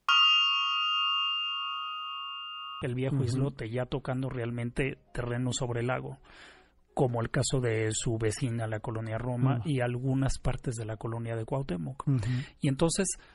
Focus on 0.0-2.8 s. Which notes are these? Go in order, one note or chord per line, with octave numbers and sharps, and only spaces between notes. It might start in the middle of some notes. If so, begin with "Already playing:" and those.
C#6 D#6 F6 F7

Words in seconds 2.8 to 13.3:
el viejo islote, ya tocando realmente terreno sobre el lago, como el caso de su vecina, la colonia Roma, Ujú. y algunas partes de la colonia de Cuauhtémoc. Y entonces,